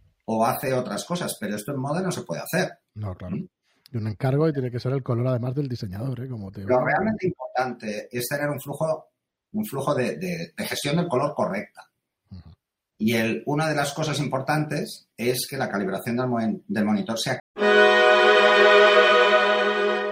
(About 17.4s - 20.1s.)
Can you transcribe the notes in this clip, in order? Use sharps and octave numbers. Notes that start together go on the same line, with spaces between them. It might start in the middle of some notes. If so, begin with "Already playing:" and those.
G#3 F#4 G#4 B4 D#5